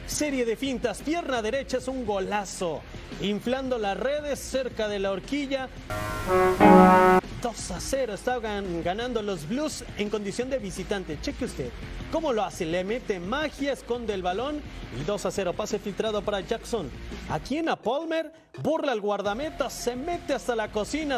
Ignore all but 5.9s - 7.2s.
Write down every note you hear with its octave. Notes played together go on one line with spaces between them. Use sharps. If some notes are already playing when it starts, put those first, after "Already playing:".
Already playing: G#2
F#3
F#3 G#3 D#4 G#4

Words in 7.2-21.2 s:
2 a 0 estaban ganando los Blues en condición de visitante. Cheque usted cómo lo hace. Le mete magia, esconde el balón y 2 a 0. Pase filtrado para Jackson. Aquí en a Palmer, burla al guardameta, se mete hasta la cocina.